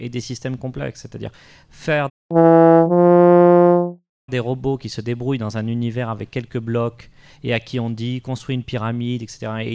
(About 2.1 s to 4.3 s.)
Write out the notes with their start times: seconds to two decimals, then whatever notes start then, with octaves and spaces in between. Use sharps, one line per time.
2.33 E3
2.89 F3